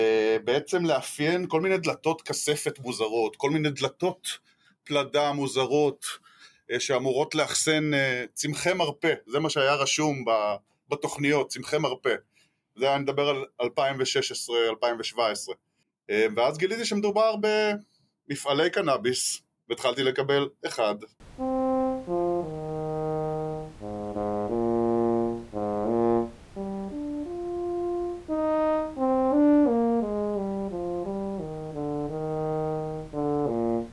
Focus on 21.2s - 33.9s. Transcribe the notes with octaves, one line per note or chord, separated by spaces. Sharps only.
C4
F3
D#3
G#2
G#2
A#2
G#2
A#2
G3
D4
F4
D#4
C4
D4
A#3
G#3
G3
F3
G3
D#3
D3
D#3
D3
A#2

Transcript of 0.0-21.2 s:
בעצם לאפיין כל מיני דלתות כספת מוזרות, כל מיני דלתות פלדה מוזרות אה, שאמורות לאחסן אה, צמחי מרפא, זה מה שהיה רשום בתוכניות, צמחי מרפא. זה היה מדבר על 2016-2017. אה, ואז גיליתי שמדובר במפעלי קנאביס, והתחלתי לקבל אחד